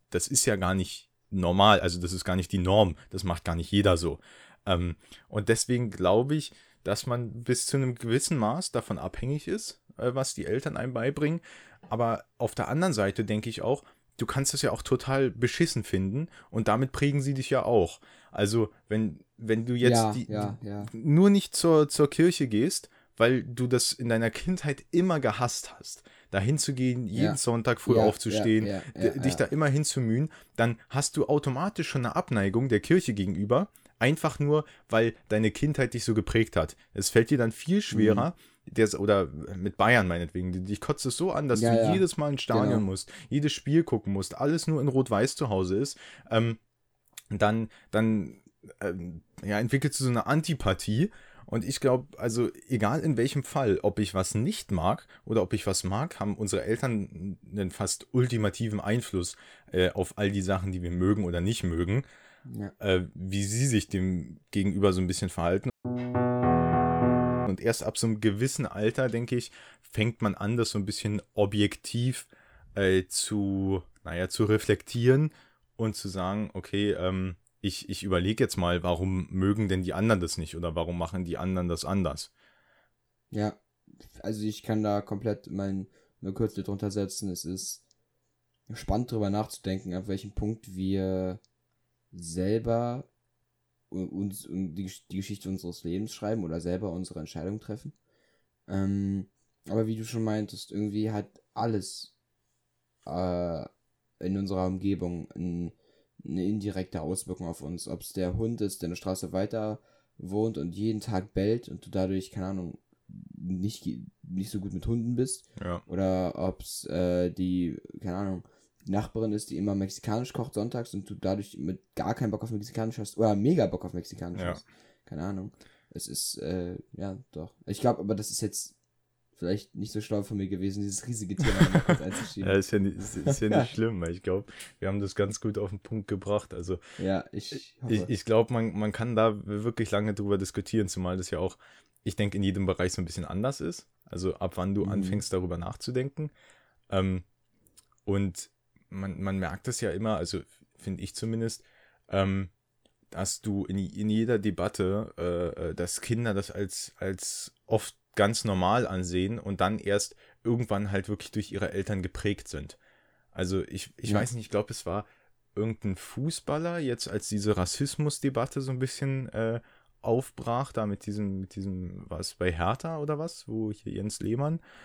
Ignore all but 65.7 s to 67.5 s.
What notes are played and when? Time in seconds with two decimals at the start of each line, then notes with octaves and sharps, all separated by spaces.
65.85 B2
66.14 B2
66.43 E2
66.73 E2
67.02 B2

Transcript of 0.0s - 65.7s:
das ist ja gar nicht normal, also das ist gar nicht die Norm, das macht gar nicht jeder so. Ähm, und deswegen glaube ich, dass man bis zu einem gewissen Maß davon abhängig ist, äh, was die Eltern einem beibringen. Aber auf der anderen Seite denke ich auch, du kannst es ja auch total beschissen finden und damit prägen sie dich ja auch. Also, wenn, wenn du jetzt ja, die, ja, ja. nur nicht zur, zur Kirche gehst, weil du das in deiner Kindheit immer gehasst hast, dahin zu gehen, jeden. Sonntag früh aufzustehen, dich da immer hinzumühen, dann hast du automatisch schon eine Abneigung der Kirche gegenüber, einfach nur, weil deine Kindheit dich so geprägt hat. Es fällt dir dann viel schwerer, Mhm. der, oder mit Bayern meinetwegen, dich kotzt es so an, dass Ja, du ja. jedes Mal ins Stadion Genau. musst, jedes Spiel gucken musst, alles nur in Rot-Weiß zu Hause ist, ähm, dann, dann ähm, ja, entwickelst du so eine Antipathie. Und ich glaube, also egal in welchem Fall, ob ich was nicht mag oder ob ich was mag, haben unsere Eltern einen fast ultimativen Einfluss äh, auf all die Sachen, die wir mögen oder nicht mögen, Ja. äh, wie sie sich dem gegenüber so ein bisschen verhalten.